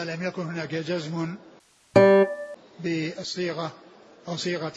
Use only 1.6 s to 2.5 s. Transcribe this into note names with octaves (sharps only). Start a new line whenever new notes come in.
G3